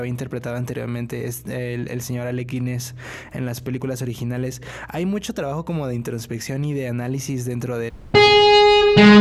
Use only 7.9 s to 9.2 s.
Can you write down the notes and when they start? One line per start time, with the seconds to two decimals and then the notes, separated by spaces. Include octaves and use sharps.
8.15 G#4
8.98 G#3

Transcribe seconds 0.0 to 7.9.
había interpretado anteriormente, es el, señor Alec Guinness en las películas originales. Hay mucho trabajo como de introspección y de análisis dentro de